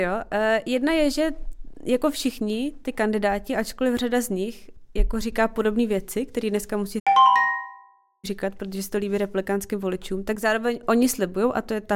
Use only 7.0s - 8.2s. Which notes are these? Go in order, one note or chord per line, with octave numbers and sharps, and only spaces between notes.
G5
C6
B5
A#6